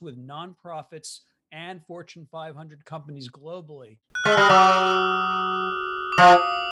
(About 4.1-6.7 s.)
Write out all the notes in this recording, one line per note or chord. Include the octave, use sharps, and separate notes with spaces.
F#6
G#3 F6
E6
G3 D#6
F#3 D6
D6
F3 D#6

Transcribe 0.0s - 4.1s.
with nonprofits and Fortune 500 companies globally